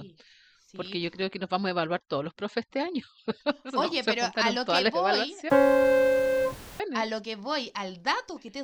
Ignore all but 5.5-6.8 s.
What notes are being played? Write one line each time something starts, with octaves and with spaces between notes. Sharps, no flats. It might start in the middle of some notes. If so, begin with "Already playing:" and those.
C#4 C5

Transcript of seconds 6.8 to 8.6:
a lo que voy, al dato que te